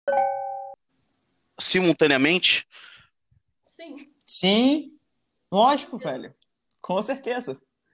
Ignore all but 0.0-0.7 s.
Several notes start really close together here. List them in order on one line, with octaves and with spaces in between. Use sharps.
C#5 G#5 G5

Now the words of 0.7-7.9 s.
simultaneamente? Sim. Sim, lógico, velho. Com certeza.